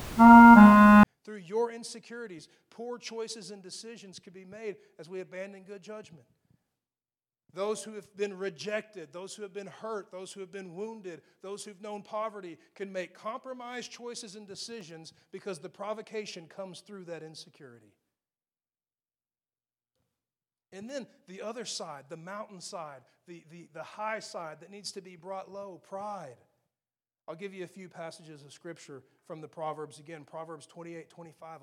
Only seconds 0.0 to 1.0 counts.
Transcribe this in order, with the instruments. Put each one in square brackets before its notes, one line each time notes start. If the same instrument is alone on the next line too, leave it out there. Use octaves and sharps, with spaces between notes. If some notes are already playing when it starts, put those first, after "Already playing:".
[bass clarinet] A#3
G#3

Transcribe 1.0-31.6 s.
Through your insecurities, poor choices and decisions could be made as we abandon good judgment. Those who have been rejected, those who have been hurt, those who have been wounded, those who've known poverty can make compromised choices and decisions because the provocation comes through that insecurity. And then the other side, the mountain side, the, the, the high side that needs to be brought low, pride. I'll give you a few passages of scripture from the Proverbs. Again, Proverbs 28 25.